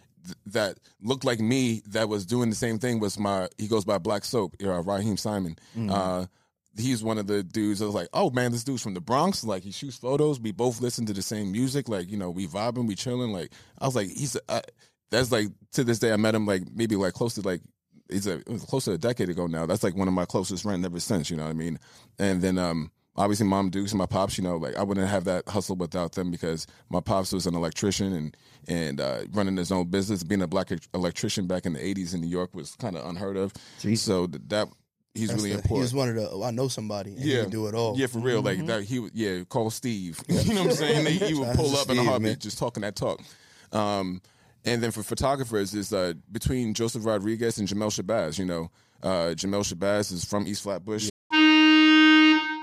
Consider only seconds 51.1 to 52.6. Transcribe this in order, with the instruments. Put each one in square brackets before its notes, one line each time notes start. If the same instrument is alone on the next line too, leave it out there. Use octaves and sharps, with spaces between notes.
[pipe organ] D#4